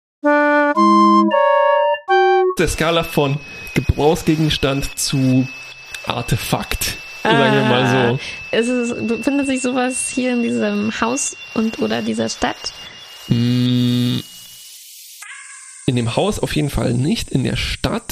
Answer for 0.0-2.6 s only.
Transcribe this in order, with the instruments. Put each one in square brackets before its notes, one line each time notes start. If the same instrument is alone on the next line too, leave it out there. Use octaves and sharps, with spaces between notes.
[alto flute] D4
[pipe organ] G#3 E4 [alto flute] C6
[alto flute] C#5 [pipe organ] D5 A#5
[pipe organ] F#4 [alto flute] G5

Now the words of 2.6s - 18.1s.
der Skala von Gebrauchsgegenstand zu Artefakt. Sagen wir mal so. Ist es, befindet sich sowas hier in diesem Haus und oder dieser Stadt? Mm, In dem Haus auf jeden Fall nicht, in der Stadt